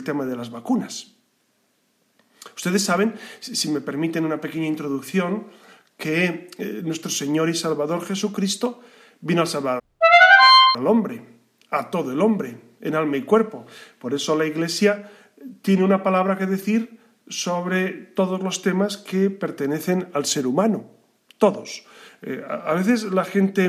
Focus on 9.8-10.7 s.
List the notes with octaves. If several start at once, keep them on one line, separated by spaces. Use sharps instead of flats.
E5
F5
F#5
G5
C6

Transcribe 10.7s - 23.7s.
al hombre, a todo el hombre, en alma y cuerpo. Por eso la Iglesia tiene una palabra que decir sobre todos los temas que pertenecen al ser humano, todos. Eh, a veces la gente